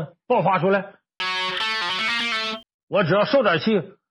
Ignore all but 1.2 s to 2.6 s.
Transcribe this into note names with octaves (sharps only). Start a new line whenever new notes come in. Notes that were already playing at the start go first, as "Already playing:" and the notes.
Already playing: F#3
A3
F3
F#3
A3
A#3
A#3
A3